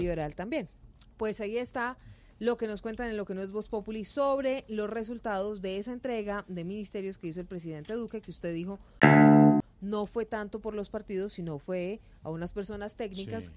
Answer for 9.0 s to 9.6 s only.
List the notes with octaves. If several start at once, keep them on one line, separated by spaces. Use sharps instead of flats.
D2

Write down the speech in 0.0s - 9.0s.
Liberal. también. Pues ahí está lo que nos cuentan en lo que no es Voz Populi sobre los resultados de esa entrega de ministerios que hizo el presidente Duque, que usted dijo